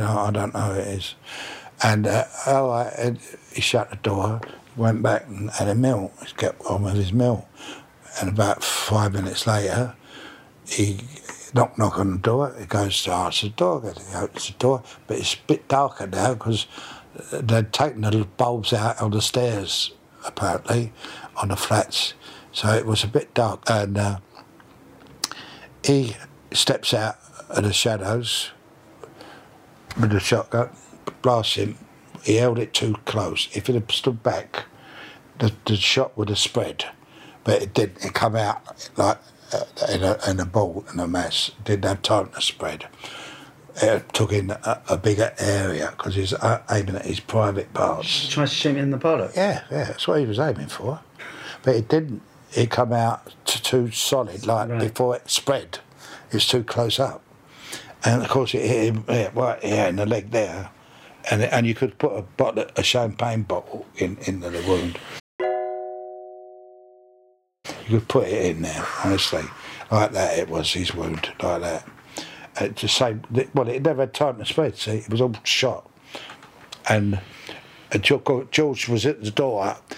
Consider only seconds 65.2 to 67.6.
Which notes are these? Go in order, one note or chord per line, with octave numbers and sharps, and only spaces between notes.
F#4 C5 D#5 F#5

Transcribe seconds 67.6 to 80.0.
You could put it in there, honestly, like that. It was his wound, like that. It just same. Well, it never had time to spread. See, it was all shot and And George George was at the door.